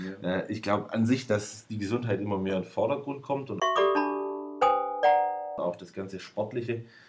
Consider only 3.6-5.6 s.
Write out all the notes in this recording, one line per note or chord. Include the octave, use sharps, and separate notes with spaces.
F#4 E5 C#6
G4 A4 D5 B5 D6 D#6
D4 A5 B5
B4 C5 G5 G#5 D#6
D5 F#5 A#5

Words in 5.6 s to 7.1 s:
auch das ganze Sportliche.